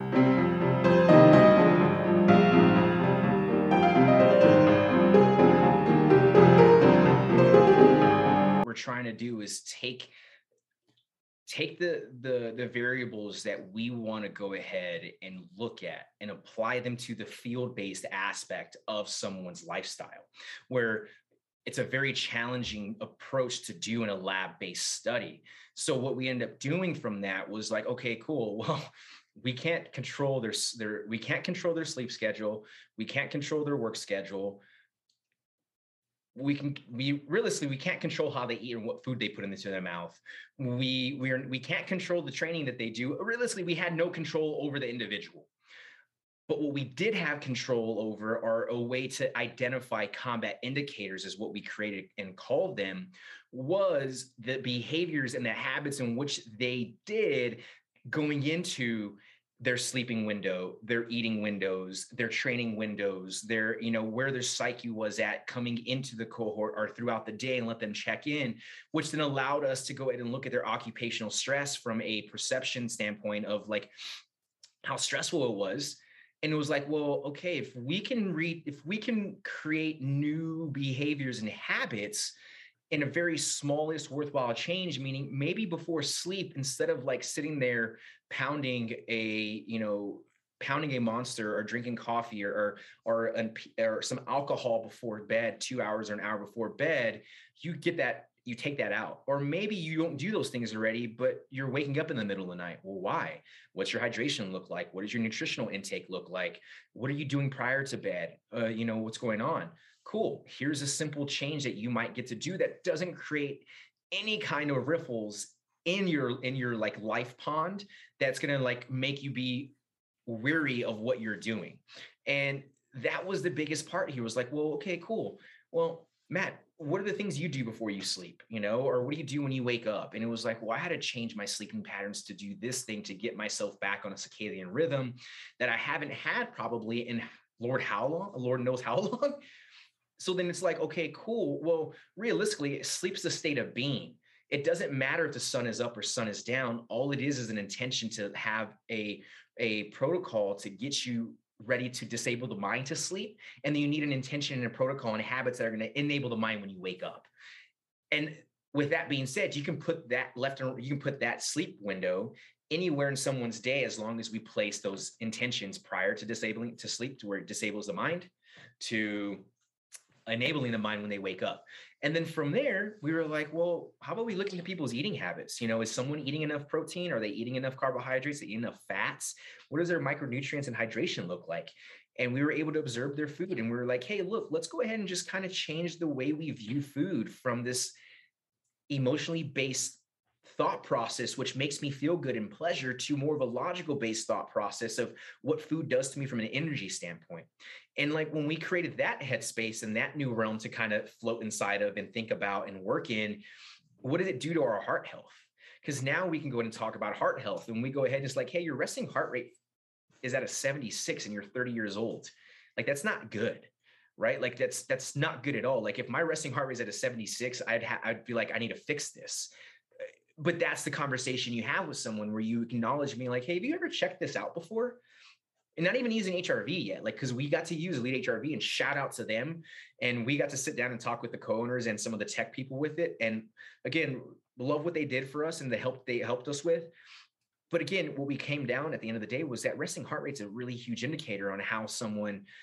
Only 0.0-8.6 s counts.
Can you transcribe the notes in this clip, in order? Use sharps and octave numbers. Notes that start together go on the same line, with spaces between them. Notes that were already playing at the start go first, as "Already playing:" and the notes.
Already playing: C2
C3 G3 C4
F2
C3 G3
F2 C5
C3 D#3 A#3 D#5
D2 D#5
D3 F3 G#3
G#1
G2 F3
A#1 F5
G#2 F3 C4
F2
C3 G3
D#2
D#3 G3 A#3
F2 G5
F5
C3 G3 C4 F5
D#5
A#1 C5
D5
G#2 D#3 G#3 C5
G#1
G2 F3 C4
F1 G#4
F2 D3 G#3 C4
D#2
D#3 A#3
F1 G4
F2 C3 F3 G#3 G#4
G1 A#4
F2 D3 G3 C4 C5
C2
C3 F3 A#3
C5
D#2 G#4
G4
D#3 G#3 C4 G#4
G#1
G2 D3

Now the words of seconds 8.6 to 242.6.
we're trying to do is take take the the the variables that we want to go ahead and look at and apply them to the field based aspect of someone's lifestyle where it's a very challenging approach to do in a lab based study. So what we end up doing from that was like okay cool. Well we can't control their, their we can't control their sleep schedule. We can't control their work schedule we can we realistically we can't control how they eat and what food they put into their mouth. We we are we can't control the training that they do. Realistically we had no control over the individual. But what we did have control over are a way to identify combat indicators is what we created and called them was the behaviors and the habits in which they did going into their sleeping window, their eating windows, their training windows, their, you know, where their psyche was at coming into the cohort or throughout the day and let them check in, which then allowed us to go ahead and look at their occupational stress from a perception standpoint of like how stressful it was. And it was like, well, okay, if we can read, if we can create new behaviors and habits, in a very smallest worthwhile change meaning maybe before sleep instead of like sitting there pounding a you know pounding a monster or drinking coffee or or or, an, or some alcohol before bed 2 hours or an hour before bed you get that you take that out. Or maybe you don't do those things already but you're waking up in the middle of the night. Well why? What's your hydration look like? What does your nutritional intake look like? What are you doing prior to bed? Uh, you know what's going on? Cool. Here's a simple change that you might get to do that doesn't create any kind of ripples in your in your like life pond that's going to like make you be weary of what you're doing. And that was the biggest part. He was like well okay cool. Well matt what are the things you do before you sleep you know or what do you do when you wake up and it was like well i had to change my sleeping patterns to do this thing to get myself back on a circadian rhythm that i haven't had probably in lord how long lord knows how long so then it's like, okay, cool. Well, realistically, sleep's a state of being. It doesn't matter if the sun is up or sun is down. All it is is an intention to have a, a protocol to get you ready to disable the mind to sleep. And then you need an intention and a protocol and habits that are going to enable the mind when you wake up. And with that being said, you can put that left and you can put that sleep window anywhere in someone's day as long as we place those intentions prior to disabling to sleep to where it disables the mind to enabling the mind when they wake up. And then from there, we were like, well, how about we look into people's eating habits? You know, is someone eating enough protein? Are they eating enough carbohydrates? Are they eating enough fats? What does their micronutrients and hydration look like? And we were able to observe their food and we were like, hey, look, let's go ahead and just kind of change the way we view food from this emotionally based thought process, which makes me feel good and pleasure, to more of a logical based thought process of what food does to me from an energy standpoint. And like when we created that headspace and that new realm to kind of float inside of and think about and work in, what did it do to our heart health? Because now we can go and talk about heart health and we go ahead and it's like, hey, your resting heart rate is at a 76 and you're 30 years old. Like that's not good right? Like that's that's not good at all. Like if my resting heart rate is at a 76, I'd ha- I'd be like, I need to fix this but that's the conversation you have with someone where you acknowledge me like, hey, have you ever checked this out before? And not even using HRV yet, like because we got to use Elite HRV and shout out to them, and we got to sit down and talk with the co-owners and some of the tech people with it. And again, love what they did for us and the help they helped us with. But again, what we came down at the end of the day was that resting heart rate is a really huge indicator on how someone